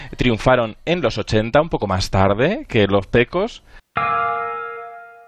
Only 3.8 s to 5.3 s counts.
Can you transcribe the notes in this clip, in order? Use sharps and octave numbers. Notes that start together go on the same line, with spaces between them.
A#4 F5 G#5 D6 E6